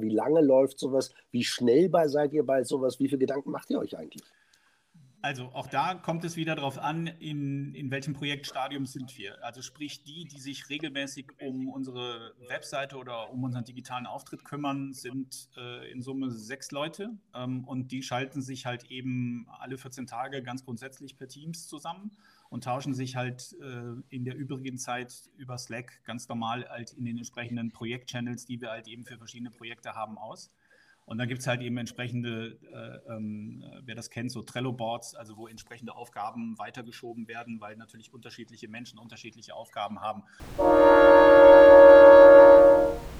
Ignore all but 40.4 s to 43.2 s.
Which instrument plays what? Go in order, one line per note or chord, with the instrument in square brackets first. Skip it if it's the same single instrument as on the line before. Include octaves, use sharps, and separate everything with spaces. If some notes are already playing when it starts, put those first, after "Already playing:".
[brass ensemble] D4 D#4 F4 A#4 C#5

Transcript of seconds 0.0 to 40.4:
Wie lange läuft sowas? Wie schnell seid ihr bei sowas? Wie viele Gedanken macht ihr euch eigentlich? Also auch da kommt es wieder darauf an, in, in welchem Projektstadium sind wir. Also sprich, die, die sich regelmäßig um unsere Webseite oder um unseren digitalen Auftritt kümmern, sind äh, in Summe sechs Leute ähm, und die schalten sich halt eben alle 14 Tage ganz grundsätzlich per Teams zusammen und tauschen sich halt äh, in der übrigen Zeit über Slack ganz normal halt in den entsprechenden Projektchannels, die wir halt eben für verschiedene Projekte haben, aus. Und dann gibt es halt eben entsprechende, äh, ähm, wer das kennt, so Trello-Boards, also wo entsprechende Aufgaben weitergeschoben werden, weil natürlich unterschiedliche Menschen unterschiedliche Aufgaben haben.